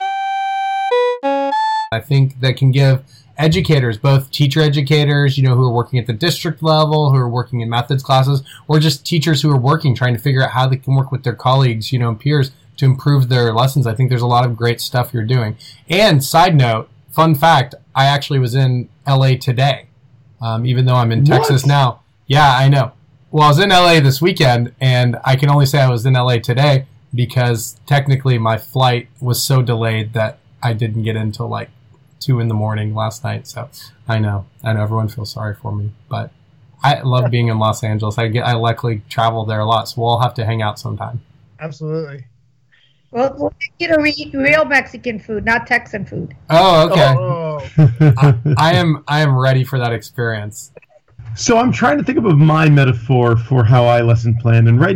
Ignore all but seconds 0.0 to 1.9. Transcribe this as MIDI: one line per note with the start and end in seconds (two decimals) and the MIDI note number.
0.01 0.86 79
0.91 1.12 71
1.23 1.48 61
1.51 1.82 81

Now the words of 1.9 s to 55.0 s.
I think that can give educators, both teacher educators, you know, who are working at the district level, who are working in methods classes, or just teachers who are working trying to figure out how they can work with their colleagues, you know, and peers to improve their lessons. I think there's a lot of great stuff you're doing. And side note, fun fact, I actually was in LA today, um, even though I'm in what? Texas now. Yeah, I know. Well, I was in LA this weekend, and I can only say I was in LA today because technically my flight was so delayed that I didn't get in until like two in the morning last night. So I know, I know everyone feels sorry for me, but I love being in Los Angeles. I get, I luckily travel there a lot, so we'll all have to hang out sometime. Absolutely. Well, we'll get to eat real Mexican food, not Texan food. Oh, okay. Oh. I, I am I am ready for that experience. So I'm trying to think of my metaphor for how I lesson plan, and right